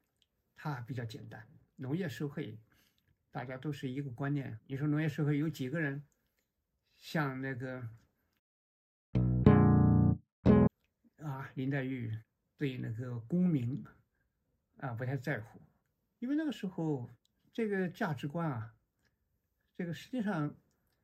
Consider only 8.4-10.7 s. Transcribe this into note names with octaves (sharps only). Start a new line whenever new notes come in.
B1
F2 A#2 D3 G#3
E1 B1 E2 G#3